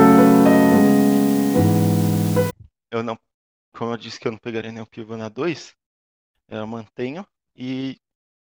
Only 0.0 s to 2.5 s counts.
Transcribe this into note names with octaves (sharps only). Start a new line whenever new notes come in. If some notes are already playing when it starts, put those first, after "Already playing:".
Already playing: C#3 F#3 A3 A4
B4
D#5
C#3 G#3 B3
G#2 E3 B3 B4
B4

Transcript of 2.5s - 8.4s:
eu não, como eu disse que eu não pegaria nenhum pivô na 2, eu mantenho e